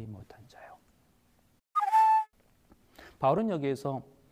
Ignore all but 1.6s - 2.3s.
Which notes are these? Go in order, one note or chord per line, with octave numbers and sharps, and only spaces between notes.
D#6
G#5
G5
A5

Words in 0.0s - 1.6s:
못한 자요.